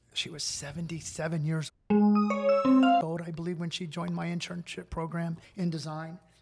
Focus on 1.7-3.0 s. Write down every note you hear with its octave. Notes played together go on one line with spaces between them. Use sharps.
G#3
D#6
C#5
E6
C4
F5